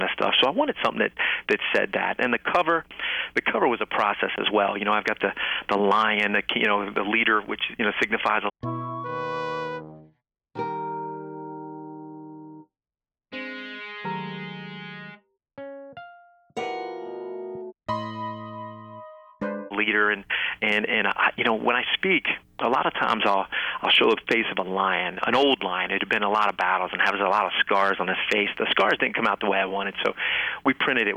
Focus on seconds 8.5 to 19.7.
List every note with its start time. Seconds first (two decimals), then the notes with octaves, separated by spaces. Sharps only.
8.63 B2 E4 C#6
9.05 D#2 D#3 B4
10.55 D#3 G3 A#4
13.33 G#3 C4 D4 C5
14.04 D#3 F#3 A3 G4 B4 A#5
15.58 C#4
15.97 F5
16.57 B2 F3 E4 G4 A#4 B4 F#5
17.01 B2 A3
17.88 A2 D#5 B5 C6
19.41 G#3 D4 B4 C5